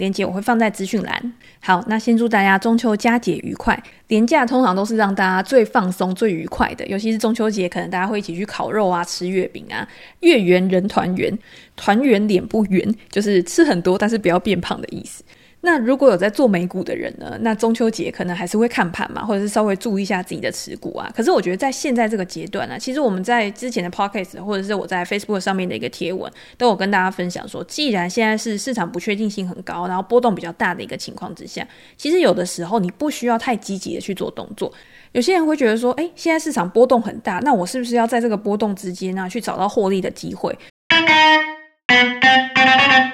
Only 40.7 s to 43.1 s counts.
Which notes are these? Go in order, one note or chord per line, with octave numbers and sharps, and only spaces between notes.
E4
D#4
B3
C4
C4
C4
C#4
C4